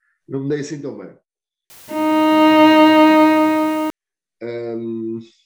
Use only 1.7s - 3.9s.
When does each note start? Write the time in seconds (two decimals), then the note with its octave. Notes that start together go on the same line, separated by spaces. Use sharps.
1.93 D#4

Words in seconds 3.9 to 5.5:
Um,